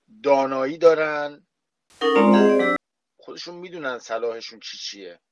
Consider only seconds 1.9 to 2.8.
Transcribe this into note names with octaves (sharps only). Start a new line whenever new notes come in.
C#4 D#4 A4 A#4 F#5
G#3 C4 F4 C5 D5 A#5
C4 G4 G#4 D#5 E5 F#5
C5 D5
F#3 D4 G4 E6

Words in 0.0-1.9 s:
دانایی دارن